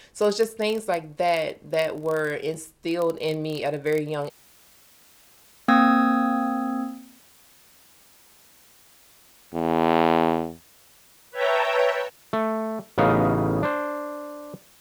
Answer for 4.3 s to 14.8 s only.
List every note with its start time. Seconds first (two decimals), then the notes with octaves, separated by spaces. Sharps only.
5.68 A#3 C4 D#6 E6 G#6
9.54 E2
11.31 B4 C#5 E5 G5 A5 A#5
12.33 A3
12.98 A1 C#3 B3 D#4 D#5 F5
13.63 D4 C5